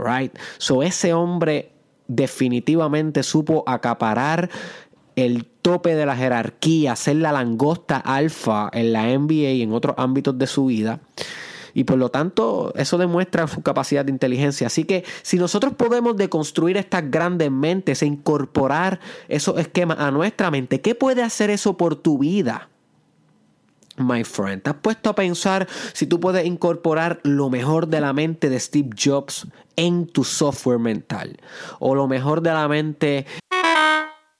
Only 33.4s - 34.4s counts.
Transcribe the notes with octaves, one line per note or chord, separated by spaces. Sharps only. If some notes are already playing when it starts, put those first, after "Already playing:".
F#4
E4
D#4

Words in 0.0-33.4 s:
right? So ese hombre definitivamente supo acaparar el tope de la jerarquía, ser la langosta alfa en la NBA y en otros ámbitos de su vida. Y por lo tanto, eso demuestra su capacidad de inteligencia. Así que si nosotros podemos deconstruir estas grandes mentes e incorporar esos esquemas a nuestra mente, ¿qué puede hacer eso por tu vida? My friend, ¿te has puesto a pensar si tú puedes incorporar lo mejor de la mente de Steve Jobs en tu software mental? O lo mejor de la mente